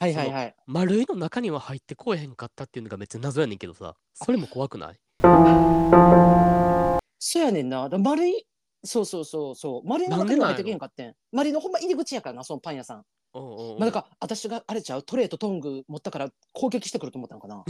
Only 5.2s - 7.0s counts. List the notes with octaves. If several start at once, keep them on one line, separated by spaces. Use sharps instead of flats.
F3
E3
F3
F3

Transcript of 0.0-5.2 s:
はいはいはい。丸いの中には入ってこえへんかったっていうのがめっちゃ謎やねんけどさそれも怖くない？